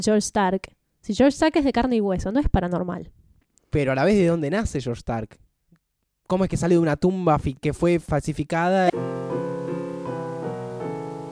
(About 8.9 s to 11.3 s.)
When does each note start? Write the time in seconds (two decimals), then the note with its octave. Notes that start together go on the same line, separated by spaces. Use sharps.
8.93 C3 F3 A#4
9.30 C#3 F3 B4
9.68 C#3 F3
10.05 C3 E3 B4
10.42 B2 F#3 A#4
10.80 C#3 E3 A4